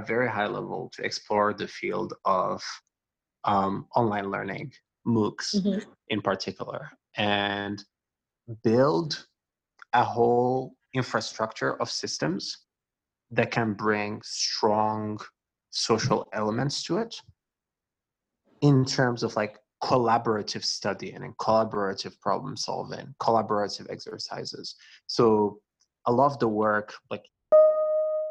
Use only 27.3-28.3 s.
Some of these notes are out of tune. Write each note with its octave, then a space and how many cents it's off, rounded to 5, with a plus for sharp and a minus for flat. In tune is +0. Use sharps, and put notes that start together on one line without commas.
D#5 -5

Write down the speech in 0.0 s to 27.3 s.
a very high level to explore the field of um, online learning moocs mm-hmm. in particular and build a whole infrastructure of systems that can bring strong social elements to it in terms of like collaborative studying and collaborative problem solving, collaborative exercises. So a lot of the work, like